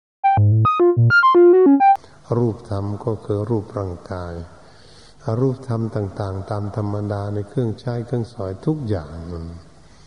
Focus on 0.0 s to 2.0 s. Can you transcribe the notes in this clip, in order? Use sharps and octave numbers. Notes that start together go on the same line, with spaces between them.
G5
G#2
A2
D#6
F4
A#2
F6
C6
F4
F#4
C#4
G5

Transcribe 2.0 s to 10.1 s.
รูปธรรมก็คือรูปร่างกายอรูปธรรมต่าง ๆ ตามธรรมดาในเครื่องใช้เครื่องสอยทุกอย่างมัน